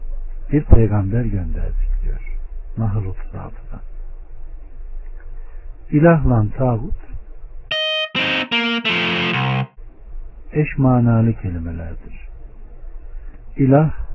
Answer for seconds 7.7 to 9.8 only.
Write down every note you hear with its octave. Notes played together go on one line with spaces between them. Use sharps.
D#5
C4 D#4
A#3
F3 A3
C2